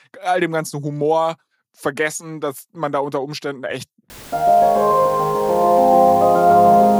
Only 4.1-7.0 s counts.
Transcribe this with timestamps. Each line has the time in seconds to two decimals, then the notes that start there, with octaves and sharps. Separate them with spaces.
4.32 D#3 F5
4.47 G#3 D#5
4.61 D#3 C#5
4.76 G#3 C5
4.91 G#3 C5
5.05 D#3
5.19 D#3
5.34 D#3
5.49 F3
5.63 F3
5.77 C4
5.93 F3
6.07 G#2
6.21 F3 D#5
6.35 F3 F5
6.50 G#2 F5
6.64 D#3
6.79 C3